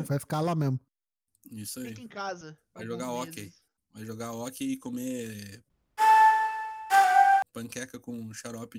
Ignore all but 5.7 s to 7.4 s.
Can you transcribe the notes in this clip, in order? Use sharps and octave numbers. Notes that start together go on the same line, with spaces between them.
A5
G5
F#5
G5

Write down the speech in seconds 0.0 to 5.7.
vai ficar lá mesmo. Isso aí. Fica em casa. Vai jogar meses. hockey. Vai jogar hockey e comer